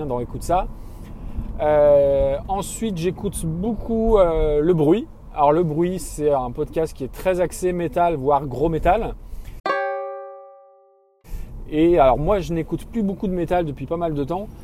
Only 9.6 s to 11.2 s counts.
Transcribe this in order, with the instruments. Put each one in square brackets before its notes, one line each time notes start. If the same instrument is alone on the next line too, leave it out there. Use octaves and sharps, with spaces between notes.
[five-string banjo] G4 C#5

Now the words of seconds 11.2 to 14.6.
Et alors, moi, je n'écoute plus beaucoup de métal depuis pas mal de temps,